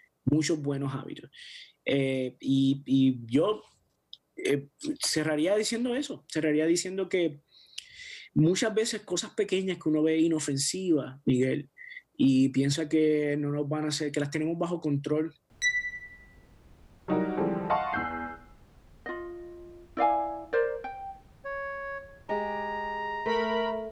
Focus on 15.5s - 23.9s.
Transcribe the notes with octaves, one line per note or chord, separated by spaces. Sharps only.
B6
F#3 G3 D#4 E4 F#4 A#4
D3 E3 F3 G3 G#3 C4
D#5 F5 F#5 A5 C6 C#6
E2 E6 F#6 G6 C7
F4 D#5
E4 D5 F5 G#5
A#4 C5 D5
G5
C#5
G#3 G4 A#5
A3 A#4 B5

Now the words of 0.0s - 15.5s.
muchos buenos hábitos. Eh, y, yo eh, cerraría diciendo eso, cerraría diciendo que muchas veces cosas pequeñas que uno ve inofensivas, Miguel, y piensa que no nos van a hacer, que las tenemos bajo control,